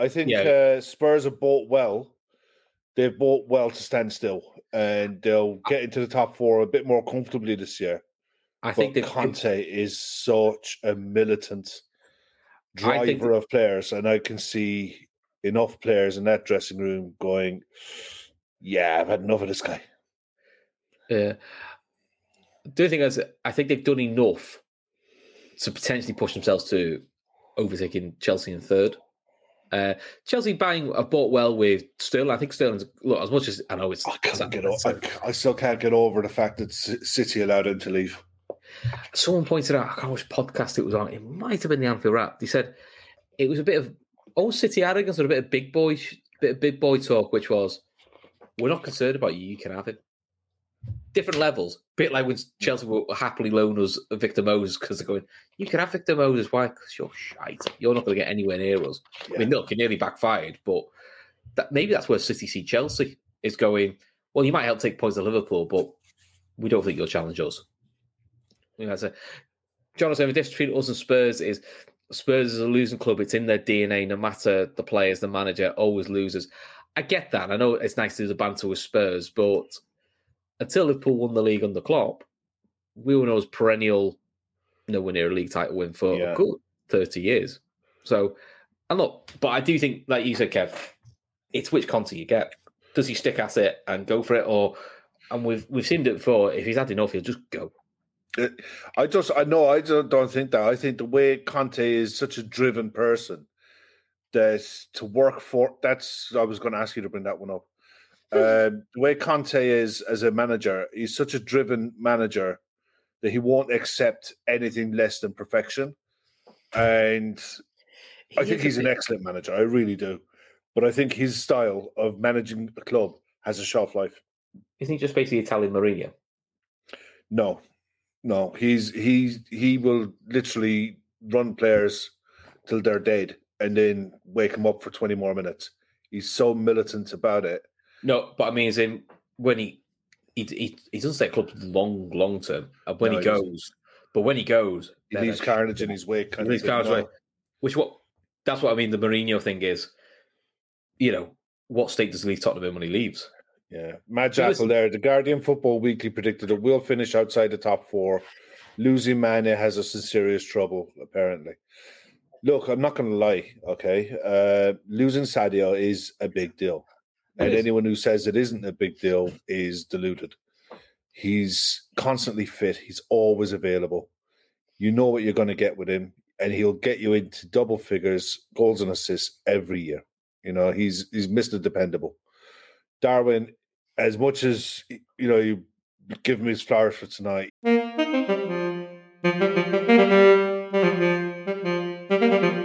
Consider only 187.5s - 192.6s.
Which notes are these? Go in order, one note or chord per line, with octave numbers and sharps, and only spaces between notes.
A#3
D#4
C4
G3
F3
F3
G3
F3
G3
A#3
G3
G3
G3
F3
F3
G3
F3
G3
A#3
G3
F3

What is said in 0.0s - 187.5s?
I think Yeah. uh, Spurs have bought well. They've bought well to stand still, and they'll get into the top four a bit more comfortably this year. I think but they've Conte is such a militant I think- driver of players, and I can see enough players in that dressing room going, "Yeah, I've had enough of this guy." Uh, the other thing is, I think they've done enough to potentially push themselves to overtaking Chelsea in third. Uh, Chelsea buying have bought well with Sterling. I think Sterling's look as much as I know it's. I can't get over. I, I still can't get over the fact that City allowed him to leave. someone pointed out, I can't which podcast it was on. It might have been the Anfield Wrap. They said it was a bit of old City arrogance or a bit of big boy, bit of big boy talk, which was, "We're not concerned about you. You can have it." Different levels, bit like when Chelsea will happily loan us Victor Moses because they're going, "You can have Victor Moses. Why? Because you're shite. You're not going to get anywhere near us." I mean, look, it nearly backfired, but that maybe that's where City see Chelsea is going. Well, you might help take points to Liverpool, but we don't think you'll challenge us. You know, so John saying the difference between us and Spurs is Spurs is a losing club. It's in their DNA. No matter the players, the manager always loses. I get that. I know it's nice to do the banter with Spurs, but until Liverpool won the league under Klopp, we were known as perennial nowhere near a league title win for Yeah. a good thirty years. So, and look, but I do think, like you said, Kev, it's which Conte you get. Does he stick at it and go for it, or and we've we've seen it before. If he's had enough, he'll just go. Uh, I just, I know, I don't, don't think that. I think the way Conte is such a driven person that to work for, that's, I was going to ask you to bring that one up. Um, the way Conte is as a manager, he's such a driven manager that he won't accept anything less than perfection. And I think he's an excellent manager. I really do. But I think his style of managing a club has a shelf life. Isn't he just basically Italian Mourinho? No, no. He's he he will literally run players till they're dead and then wake them up for twenty more minutes. He's so militant about it. No, but I mean, as in when he he he, he doesn't stay at clubs long long term. And when No, he he doesn't. goes, but when he goes, He leaves it's- carnage in his wake. of Leaves carnage. Which what that's what I mean. The Mourinho thing is, you know, what state does he leave Tottenham in when he leaves? Yeah, Mad So Jackal there. The Guardian Football Weekly predicted it will finish outside the top four. Losing Mane has us in serious trouble, apparently. Look, I'm not going to lie, okay? Uh, losing Sadio is a big deal. It and is. anyone who says it isn't a big deal is deluded. He's constantly fit, he's always available. You know what you're going to get with him, and he'll get you into double figures, goals and assists every year. You know, he's he's Mr. Dependable. Darwin, as much as you know, you give him his flowers for tonight.